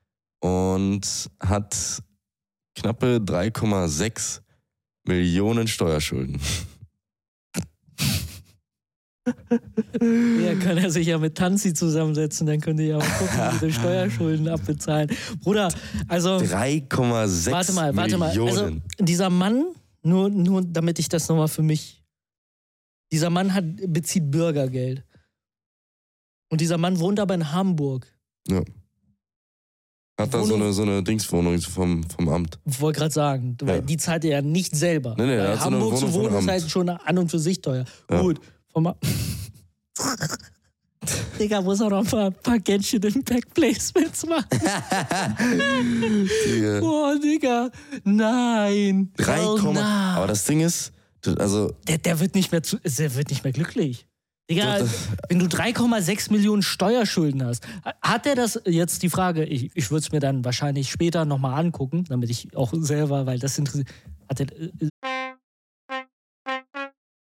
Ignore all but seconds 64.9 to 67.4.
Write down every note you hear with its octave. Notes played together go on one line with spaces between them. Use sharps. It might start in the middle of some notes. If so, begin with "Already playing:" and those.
C4
C4
C4
C#4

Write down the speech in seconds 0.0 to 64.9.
und hat knappe 3,6 Millionen Steuerschulden. Ja, kann er sich ja mit Tanzi zusammensetzen, dann könnt ihr ja auch gucken, wie die Steuerschulden abbezahlen. Bruder, also 3,6 warte mal, warte mal. Millionen. Also dieser Mann, nur, nur damit ich das nochmal für mich. Dieser Mann hat, bezieht Bürgergeld. Und dieser Mann wohnt aber in Hamburg. Hat da so eine, so eine Dingswohnung vom, vom Amt. Ich wollte gerade sagen, weil Ja. die zahlt er ja nicht selber. Nee, nee, hat so Hamburg zu wohnen ist halt schon an und für sich teuer. Ja. Gut, vom A Digga, muss auch noch ein paar, paar Genshin Impact Placements machen. Oh, Digga. Nein. 3, Oh, nein. aber das Ding ist, also der, der wird nicht mehr zu, der wird nicht mehr glücklich. Digga, wenn du 3,6 Millionen Steuerschulden hast, hat er das jetzt die Frage, ich, ich würde es mir dann wahrscheinlich später nochmal angucken, damit ich auch selber, weil das interessiert. Hat, äh,